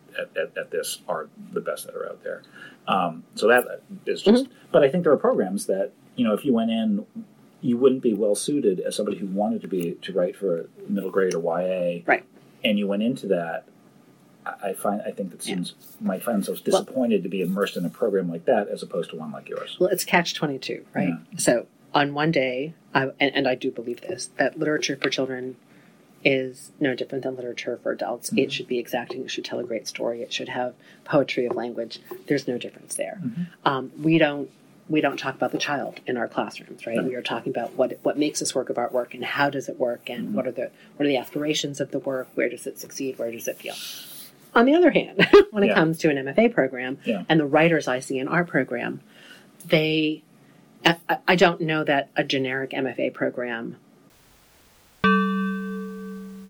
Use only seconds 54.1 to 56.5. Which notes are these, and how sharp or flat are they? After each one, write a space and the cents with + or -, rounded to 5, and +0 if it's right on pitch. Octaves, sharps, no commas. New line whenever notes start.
G3 -30 A4 +0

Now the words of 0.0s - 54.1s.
at, at, this are the best that are out there. Um, so that is just. Mm-hmm. But I think there are programs that you know if you went in you wouldn't be well suited as somebody who wanted to be to write for middle grade or YA, right? And you went into that. I find I think that students yeah. might find themselves disappointed well, to be immersed in a program like that as opposed to one like yours. Well, it's catch twenty two, right? Yeah. So on one day, I, and, and, I do believe this that literature for children is no different than literature for adults. Mm-hmm. It should be exacting. It should tell a great story. It should have poetry of language. There's no difference there. Mm-hmm. Um, we don't we don't talk about the child in our classrooms, right? We are talking about what what makes this work of art work and how does it work and mm-hmm. what are the what are the aspirations of the work? Where does it succeed? Where does it feel? On the other hand, when yeah. it comes to an MFA program yeah. and the writers I see in our program, they I, I don't know that a generic MFA program